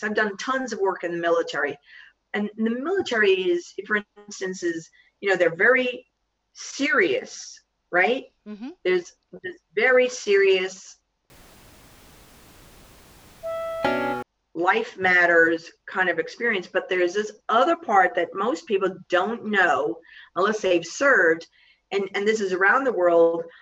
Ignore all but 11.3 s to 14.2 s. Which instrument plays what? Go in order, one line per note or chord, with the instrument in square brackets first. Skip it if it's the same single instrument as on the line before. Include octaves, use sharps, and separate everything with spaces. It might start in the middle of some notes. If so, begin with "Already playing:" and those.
[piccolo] E5
[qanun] B2 [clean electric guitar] C#4 D4 [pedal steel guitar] G#5 F6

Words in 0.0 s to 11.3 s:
I've done tons of work in the military. And the military is, for instance, is, you know, they're very serious, right? hmm there's this very serious